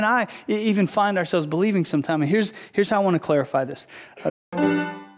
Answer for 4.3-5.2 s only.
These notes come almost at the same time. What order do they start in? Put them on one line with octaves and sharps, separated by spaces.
F3 D4 G3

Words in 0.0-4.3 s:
and I even find ourselves believing sometime. And here's, here's how I want to clarify this. Uh,